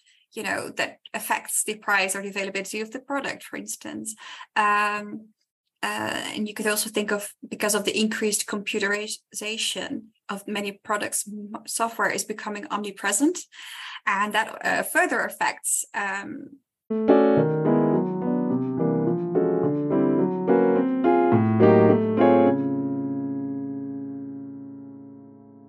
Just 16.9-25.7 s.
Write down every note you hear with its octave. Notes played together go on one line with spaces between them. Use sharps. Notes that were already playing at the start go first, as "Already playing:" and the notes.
Already playing: A3
C#4 F#4 A4 D5
D#3
G#3 B3 E4
F#3
B3 D4
C3
E3 G3 A#3 D4
F3
G#3 C#4 F#4 A4
D3
G3 C4 E4
F#3
A#3 C#4 F#4 B4
C4
F4 G#4
A2
F#3 A#3 D#4 G4
A3
C4 F4 G#4 C#5
C#3